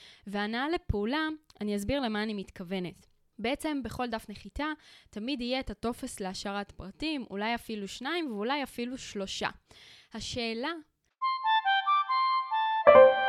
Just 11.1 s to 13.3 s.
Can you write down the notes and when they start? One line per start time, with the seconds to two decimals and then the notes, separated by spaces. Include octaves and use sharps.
11.22 C6
11.44 A5
11.65 G5
11.86 D6
12.09 C6
12.51 A5
12.85 D5 E5
12.95 C5 G5